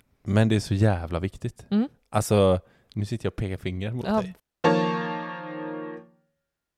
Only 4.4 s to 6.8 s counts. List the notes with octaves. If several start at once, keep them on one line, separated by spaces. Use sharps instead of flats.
D#3 F3 A#3 C#5 A5 C#6